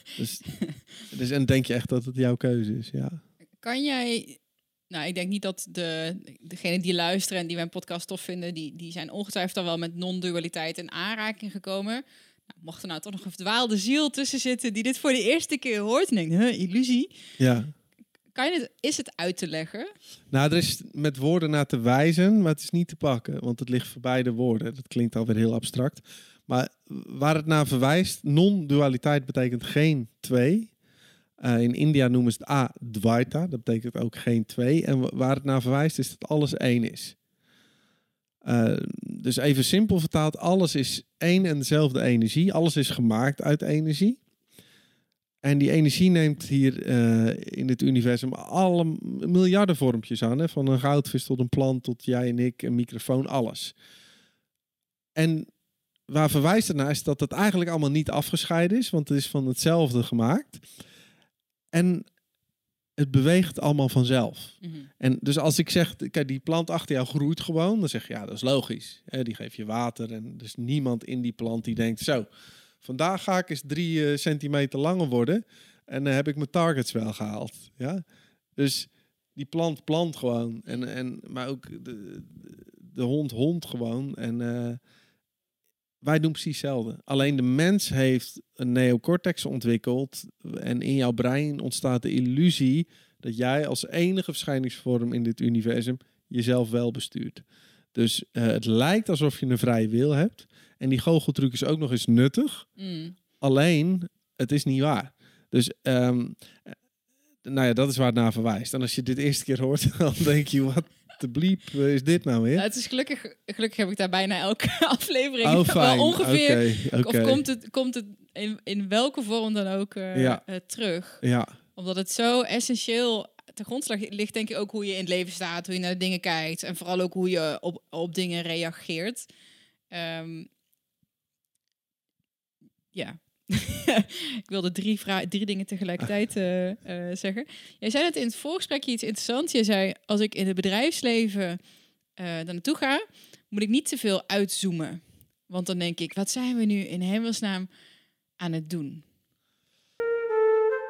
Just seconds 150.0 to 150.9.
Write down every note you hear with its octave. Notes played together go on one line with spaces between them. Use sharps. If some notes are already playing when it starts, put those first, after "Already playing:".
Already playing: A#4
A4
C5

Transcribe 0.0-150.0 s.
dus, dus, en denk je echt dat het jouw keuze is, ja. Kan jij... Nou, ik denk niet dat de, degenen die luisteren en die mijn podcast tof vinden, die, die zijn ongetwijfeld al wel met non-dualiteit in aanraking gekomen. Nou, mocht er nou toch nog een verdwaalde ziel tussen zitten die dit voor de eerste keer hoort en denkt, huh, illusie. Ja, Is het uit te leggen? Nou, er is met woorden naar te wijzen, maar het is niet te pakken, want het ligt voorbij de woorden. Dat klinkt alweer heel abstract. Maar waar het naar verwijst, non-dualiteit betekent geen twee. Eh, in India noemen ze het Advaita, dat betekent ook geen twee. En wa- waar het naar verwijst is dat alles één is. Eh, dus even simpel vertaald, alles is één en dezelfde energie. Alles is gemaakt uit energie. En die energie neemt hier eh, in het universum alle miljarden vormpjes aan. Hè? Van een goudvis tot een plant, tot jij en ik, een microfoon, alles. En waar verwijst het naar is dat het eigenlijk allemaal niet afgescheiden is, want het is van hetzelfde gemaakt. En het beweegt allemaal vanzelf. Mhm. En dus als ik zeg, kijk, die plant achter jou groeit gewoon, dan zeg je ja, dat is logisch. Hè, die geef je water en er is niemand in die plant die denkt, zo, vandaag ga ik eens drie eh, centimeter langer worden en dan heb ik mijn targets wel gehaald. Ja? Dus die plant plant gewoon, en, en, maar ook de, de hond hond gewoon. En eh, wij doen precies hetzelfde. Alleen de mens heeft een neocortex ontwikkeld en in jouw brein ontstaat de illusie dat jij als enige verschijningsvorm in dit universum jezelf wel bestuurt. Dus eh, het lijkt alsof je een vrije wil hebt. En die goocheltruc is ook nog eens nuttig. Mm. Alleen, het is niet waar. Dus, ehm, eh, nou ja, dat is waar het naar verwijst. En als je dit eerste keer hoort, dan denk je, wat de bliep eh, is dit nou weer? Nou, het is gelukkig, gelukkig heb ik daar bijna elke aflevering oh, wel ongeveer. Of komt het, komt het in, in welke vorm dan ook eh, Ja. terug? Ja, Omdat het zo essentieel ten grondslag ligt, denk ik ook hoe je in het leven staat, hoe je naar de dingen kijkt en vooral ook hoe je op, op dingen reageert. Ehm, ja. ik wilde drie, drie dingen tegelijkertijd eh, eh, zeggen. Jij zei net in het voorgesprekje iets interessants. Je zei, als ik in het bedrijfsleven eh daar naartoe ga, moet ik niet te veel uitzoomen. Want dan denk ik, wat zijn we nu in hemelsnaam aan het doen?